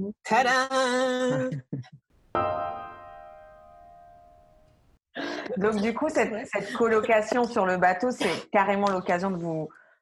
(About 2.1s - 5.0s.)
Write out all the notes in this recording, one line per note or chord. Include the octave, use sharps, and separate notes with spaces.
D#5 F5 G5 C6 D#6 E6